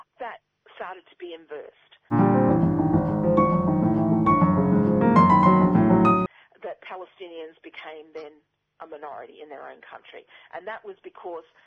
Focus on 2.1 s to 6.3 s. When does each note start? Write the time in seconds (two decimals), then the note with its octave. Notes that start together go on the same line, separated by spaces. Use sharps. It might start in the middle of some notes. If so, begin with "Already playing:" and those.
Already playing: A#2 D3
2.19 G3
2.34 C4
2.48 A1
2.63 G2
2.78 D#3
2.93 G#1
3.08 G#2
3.23 F3
3.37 G#1 C#6
3.52 F#2
3.67 D#3
3.82 A2
3.96 E3
4.11 A3
4.26 G1 C#6
4.41 F#2
4.57 C#3
4.72 G#2
4.86 F3
5.01 A#3
5.16 F#2 C6
5.30 D#3 B5
5.43 F#3 C6
5.61 A#1
5.75 A2
5.90 F#3
6.05 D#6